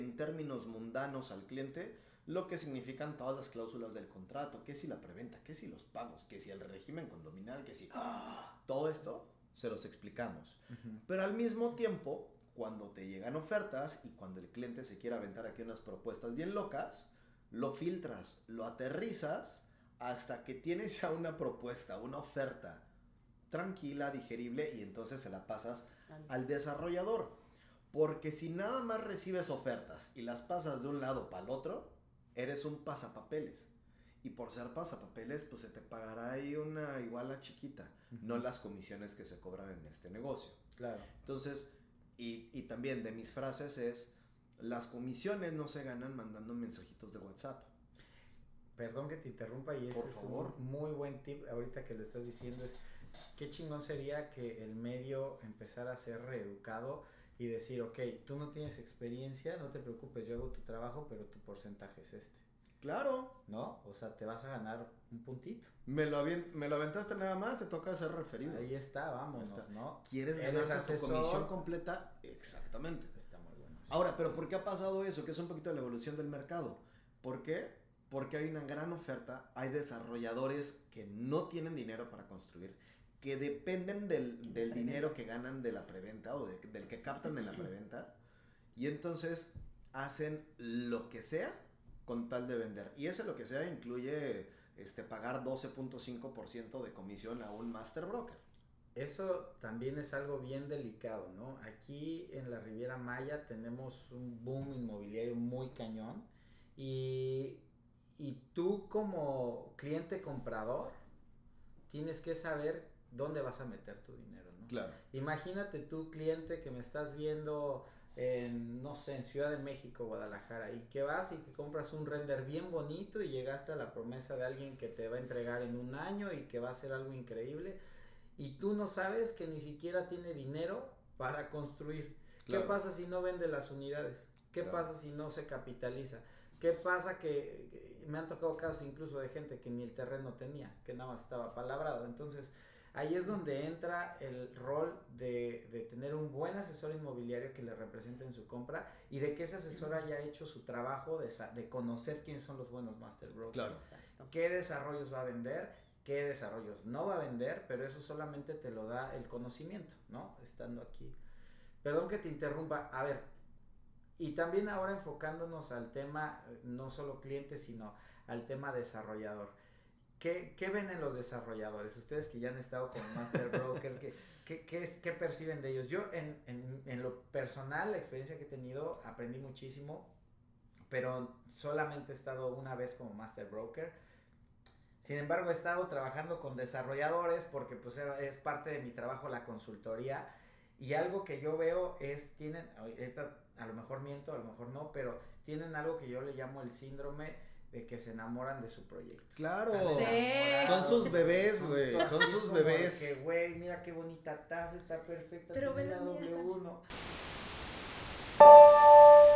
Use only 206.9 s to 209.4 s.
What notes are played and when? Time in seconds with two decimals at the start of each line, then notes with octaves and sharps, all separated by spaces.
208.40 D5 A5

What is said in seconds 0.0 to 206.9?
en términos mundanos al cliente lo que significan todas las cláusulas del contrato, que si la preventa, que si los pagos, que si el régimen condominal, que si ¡ah! todo esto se los explicamos. Pero al mismo tiempo, cuando te llegan ofertas y cuando el cliente se quiere aventar aquí unas propuestas bien locas, lo filtras, lo aterrizas hasta que tienes ya una propuesta, una oferta tranquila, digerible y entonces se la pasas al desarrollador. Porque si nada más recibes ofertas y las pasas de un lado para el otro, eres un pasapapeles. Y por ser pasapapeles, pues se te pagará ahí una iguala chiquita, no las comisiones que se cobran en este negocio. Claro. Entonces, y, y también de mis frases es, las comisiones no se ganan mandando mensajitos de WhatsApp. Perdón que te interrumpa y ese es un muy buen tip ahorita que lo estás diciendo es qué chingón sería que el medio empezara a ser reeducado y decir, ok, tú no tienes experiencia, no te preocupes, yo hago tu trabajo, pero tu porcentaje es este. Claro. ¿No? O sea, te vas a ganar un puntito. Me lo, me lo aventaste nada más, te toca ser referido. Ahí está, vamos, ¿no? ¿Quieres ganar tu comisión completa? Exactamente. Está muy bueno. Ahora, pero ¿por qué ha pasado eso? Que es un poquito de la evolución del mercado. ¿Por qué? Porque hay una gran oferta, hay desarrolladores que no tienen dinero para construir que dependen del, del dinero que ganan de la preventa o del que captan en la preventa. Y entonces hacen lo que sea con tal de vender. Y ese lo que sea incluye este, pagar 12.5% de comisión a un master broker. Eso también es algo bien delicado, ¿no? Aquí en la Riviera Maya tenemos un boom inmobiliario muy cañón y, y tú como cliente comprador tienes que saber dónde vas a meter tu dinero, ¿no? Claro. Imagínate tú, cliente, que me estás viendo en, no sé, en Ciudad de México, Guadalajara, y que vas y que compras un render bien bonito y llegaste a la promesa de alguien que te va a entregar en un año y que va a ser algo increíble, y tú no sabes que ni siquiera tiene dinero para construir. ¿Qué pasa si no vende las unidades? ¿Qué pasa si no se capitaliza? ¿Qué pasa que, me han tocado casos incluso de gente que ni el terreno tenía, que nada más estaba palabrado? Entonces, Ahí es donde entra el rol de, de, tener un buen asesor inmobiliario que le represente en su compra y de que ese asesor haya hecho su trabajo de, de conocer quiénes son los buenos master brokers. Claro. ¿Qué desarrollos va a vender? ¿Qué desarrollos no va a vender? Pero eso solamente te lo da el conocimiento, ¿no? Estando aquí. Perdón que te interrumpa. A ver, y también ahora enfocándonos al tema, no solo cliente, sino al tema desarrollador. ¿Qué, ¿Qué, ven en los desarrolladores? Ustedes que ya han estado con Master Broker, ¿qué, qué, qué, es, ¿qué, perciben de ellos? Yo en, en, en, lo personal, la experiencia que he tenido, aprendí muchísimo, pero solamente he estado una vez como Master Broker. Sin embargo, he estado trabajando con desarrolladores porque pues es parte de mi trabajo la consultoría y algo que yo veo es, tienen, ahorita a lo mejor miento, a lo mejor no, pero tienen algo que yo le llamo el síndrome de que se enamoran de su proyecto. Claro. Son sus bebés, güey. Son sus bebés. Que, güey, mira qué bonita taza, está perfecta. Pero ve la W1.